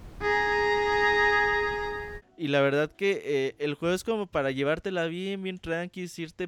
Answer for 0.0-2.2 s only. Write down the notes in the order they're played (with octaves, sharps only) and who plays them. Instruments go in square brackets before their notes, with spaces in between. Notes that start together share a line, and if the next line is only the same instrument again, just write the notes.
[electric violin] G#4 A#5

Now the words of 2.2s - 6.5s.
Y la verdad que eh, el juego es como para llevártela bien, bien tranqui, irte